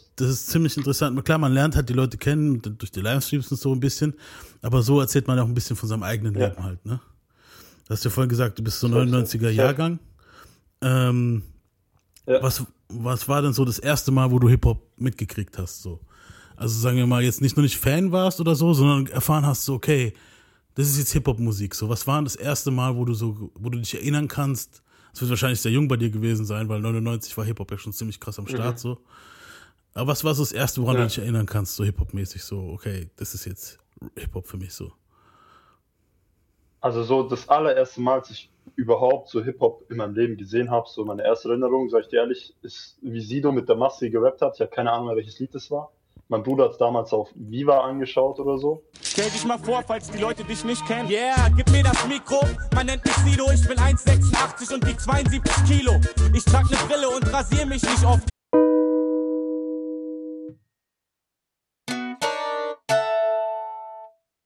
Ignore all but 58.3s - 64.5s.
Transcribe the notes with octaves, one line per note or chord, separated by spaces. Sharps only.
D#4 B4
B3 F#4
D4 D#4 A#4 C#5
A4 E5 F#5 A5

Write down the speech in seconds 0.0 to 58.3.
das, ist ziemlich interessant. Klar, man lernt halt die Leute kennen durch die Livestreams und so ein bisschen, aber so erzählt man auch ein bisschen von seinem eigenen ja. Leben halt, ne? Du hast ja vorhin gesagt, du bist so 99er Jahrgang. Ähm, ja. was, was war denn so das erste Mal, wo du Hip-Hop mitgekriegt hast? So? Also sagen wir mal, jetzt nicht nur nicht Fan warst oder so, sondern erfahren hast, so, okay, das ist jetzt Hip-Hop-Musik. So, was war denn das erste Mal, wo du so, wo du dich erinnern kannst, es wird wahrscheinlich sehr jung bei dir gewesen sein, weil 99 war Hip-Hop ja schon ziemlich krass am Start mhm. so. Aber was war so das Erste, woran ja. du dich erinnern kannst, so Hip-Hop-mäßig, so, okay, das ist jetzt Hip-Hop für mich so? Also so das allererste Mal, als ich überhaupt so Hip-Hop in meinem Leben gesehen habe, so meine erste Erinnerung, sag ich dir ehrlich, ist, wie Sido mit der Masse gerappt hat. Ich habe keine Ahnung mehr, welches Lied das war. Mein Bruder hat es damals auf Viva angeschaut oder so. Stell dich mal vor, falls die Leute dich nicht kennen. Yeah, gib mir das Mikro. Man nennt mich Sido, ich bin 1,86 und wieg 72 Kilo. Ich trag ne Brille und rasier mich nicht oft.